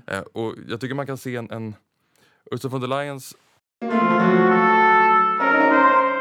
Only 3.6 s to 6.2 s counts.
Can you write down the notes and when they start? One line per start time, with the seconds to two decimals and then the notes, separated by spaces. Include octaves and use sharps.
3.82 A#3
3.89 A3 F4
4.00 F3
4.10 F3
4.19 F#3 F#4
4.49 A4
5.40 C#4 A#4
5.51 D#4
5.60 C#4
5.70 C5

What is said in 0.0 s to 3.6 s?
Eh, och jag tycker man kan se en, en Ursula von der Leyens